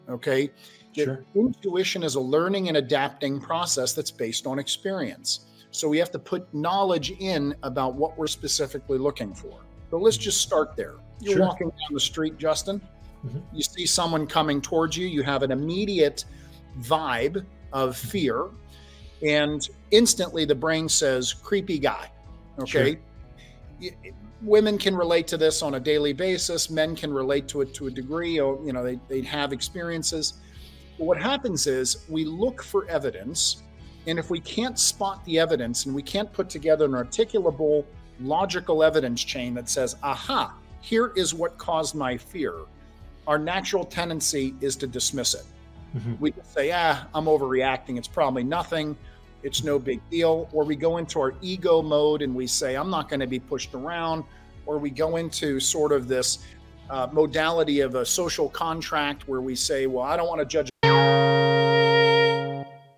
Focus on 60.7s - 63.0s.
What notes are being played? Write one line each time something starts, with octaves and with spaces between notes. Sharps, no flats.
C#3 A#4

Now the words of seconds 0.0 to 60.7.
Okay. Sure. Intuition is a learning and adapting process that's based on experience. So we have to put knowledge in about what we're specifically looking for. So let's just start there. You're sure. walking down the street, Justin. Mm-hmm. You see someone coming towards you. You have an immediate vibe of fear, and instantly the brain says, "Creepy guy." Okay. Sure. Women can relate to this on a daily basis. Men can relate to it to a degree. Or you know, they they have experiences. But what happens is we look for evidence, and if we can't spot the evidence and we can't put together an articulable, logical evidence chain that says, aha, here is what caused my fear, our natural tendency is to dismiss it. Mm-hmm. We say, ah, I'm overreacting. It's probably nothing. It's no big deal. Or we go into our ego mode and we say, I'm not going to be pushed around. Or we go into sort of this uh, modality of a social contract where we say, well, I don't want to judge